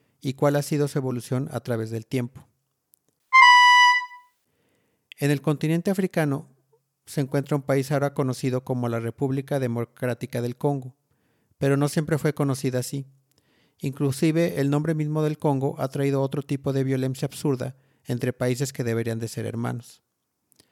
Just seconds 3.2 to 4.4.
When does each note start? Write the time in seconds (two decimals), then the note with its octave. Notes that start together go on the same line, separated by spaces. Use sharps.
3.34 C6
3.41 B5